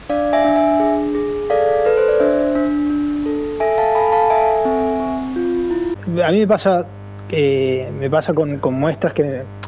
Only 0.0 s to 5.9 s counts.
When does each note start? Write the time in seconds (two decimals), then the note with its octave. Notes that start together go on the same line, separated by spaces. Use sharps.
0.09 D4 D5 F5
0.33 E5 G#5
0.44 D4
0.56 E5 G#5
0.80 G#4
1.15 G#4
1.50 A4 D5 F5
1.85 A4 B4
1.97 C5
2.08 D5
2.20 D4 C5 E5
2.55 D4
2.90 D4
3.26 A4
3.60 A4 E5 G#5
3.78 F5 A5
3.95 A4 G#5 B5
4.12 F5 A5
4.30 A4 E5 G#5
4.65 C4
5.00 C4
5.36 F4
5.71 E4